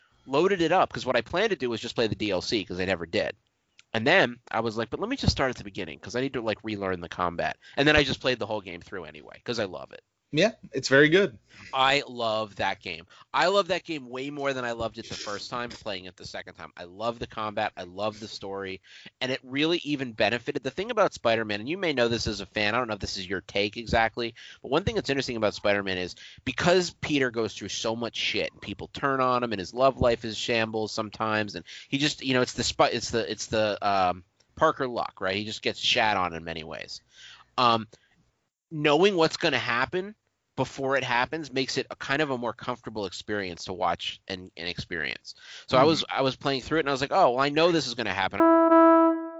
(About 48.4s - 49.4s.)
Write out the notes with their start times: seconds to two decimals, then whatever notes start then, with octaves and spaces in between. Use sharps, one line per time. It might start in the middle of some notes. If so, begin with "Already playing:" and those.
Already playing: E4
48.70 E4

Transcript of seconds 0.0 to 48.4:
loaded it up because what I planned to do was just play the DLC because I never did. And then I was like, but let me just start at the beginning because I need to like relearn the combat. And then I just played the whole game through anyway because I love it. Yeah, it's very good. I love that game. I love that game way more than I loved it the first time playing it the second time. I love the combat, I love the story, and it really even benefited. The thing about Spider-Man, and you may know this as a fan, I don't know if this is your take exactly, but one thing that's interesting about Spider-Man is because Peter goes through so much shit, people turn on him and his love life is shambles sometimes and he just, you know, it's the it's the it's the um, Parker luck, right? He just gets shat on in many ways. Um, knowing what's going to happen before it happens makes it a kind of a more comfortable experience to watch and, and experience. So mm. I was I was playing through it and I was like, oh, well, I know this is going to happen.